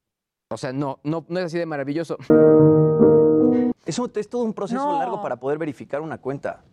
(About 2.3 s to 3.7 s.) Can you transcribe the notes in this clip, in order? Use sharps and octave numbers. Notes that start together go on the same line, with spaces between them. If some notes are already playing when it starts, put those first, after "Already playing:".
Already playing: D#3 A#3 D#4 A#4
D#3
A#3 D#4 A#4
B3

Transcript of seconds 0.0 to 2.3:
O sea, no, no, no es así de maravilloso.